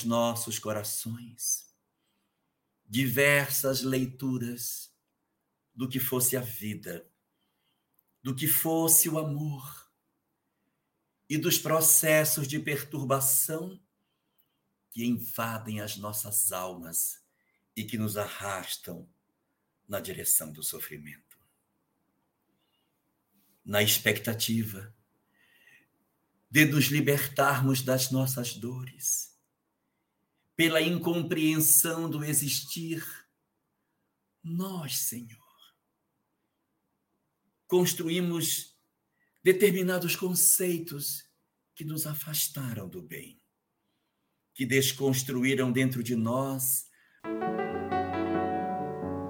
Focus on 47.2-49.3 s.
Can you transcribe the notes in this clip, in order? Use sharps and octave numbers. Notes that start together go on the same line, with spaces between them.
A3 E4
F#4
F#3
G4
F#2 G4
F#2 F#4
A3 E4
E4
F#3 F#4
G3
D3
F#2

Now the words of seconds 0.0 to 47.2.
nossos corações diversas leituras do que fosse a vida, do que fosse o amor e dos processos de perturbação que invadem as nossas almas e que nos arrastam na direção do sofrimento. Na expectativa de nos libertarmos das nossas dores, pela incompreensão do existir, nós, Senhor, construímos determinados conceitos que nos afastaram do bem, que desconstruíram dentro de nós